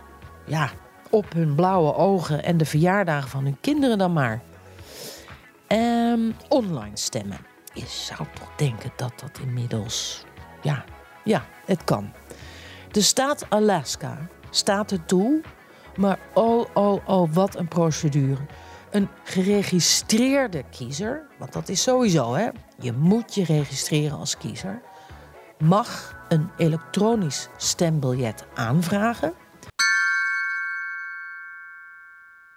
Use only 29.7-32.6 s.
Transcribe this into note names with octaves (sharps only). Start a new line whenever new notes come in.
C#6 F6 G6 A6 C#7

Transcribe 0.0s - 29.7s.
Ja, op hun blauwe ogen en de verjaardagen van hun kinderen dan maar. Ehm, online stemmen. Je zou toch denken dat dat inmiddels. Ja, ja, het kan. De staat Alaska staat er toe, maar oh, oh, oh, wat een procedure. Een geregistreerde kiezer, want dat is sowieso, hè? Je moet je registreren als kiezer. Mag een elektronisch stembiljet aanvragen.